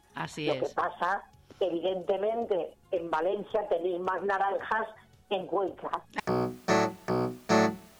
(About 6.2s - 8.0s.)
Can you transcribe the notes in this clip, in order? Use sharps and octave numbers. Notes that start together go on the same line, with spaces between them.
B1
A2 F#3 A3 D4
B1
A2 F#3 A3 D4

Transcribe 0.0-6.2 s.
Así Lo es. que pasa, evidentemente, en Valencia tenéis más naranjas en Cuenca.